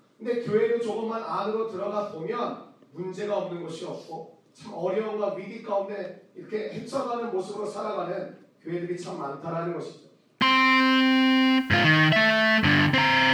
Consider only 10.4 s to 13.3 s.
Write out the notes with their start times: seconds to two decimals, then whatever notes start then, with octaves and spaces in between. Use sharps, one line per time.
10.42 C4 C6
11.71 G#2 F4
11.84 D#3
12.12 A3 E5
12.64 G2 D3
12.94 C4 A#5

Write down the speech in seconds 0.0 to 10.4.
근데 교회도 조금만 안으로 들어가 보면 문제가 없는 것이 없고 참 어려움과 위기 가운데 이렇게 헤쳐가는 모습으로 살아가는 교회들이 참 많다라는 것이죠.